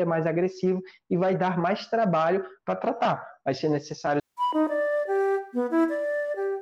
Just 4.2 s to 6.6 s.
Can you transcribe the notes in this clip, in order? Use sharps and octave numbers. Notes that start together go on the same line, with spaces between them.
B5
D#4
D5
G4
B3
E4
D5
G4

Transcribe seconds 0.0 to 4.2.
mais agressivo e vai dar mais trabalho para tratar. Vai ser necessário